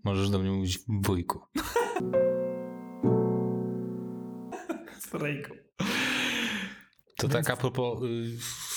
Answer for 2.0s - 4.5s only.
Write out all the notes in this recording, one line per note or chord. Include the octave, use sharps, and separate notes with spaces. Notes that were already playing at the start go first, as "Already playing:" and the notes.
Already playing: B2 F#3 A3
C5
B2 F#3 A3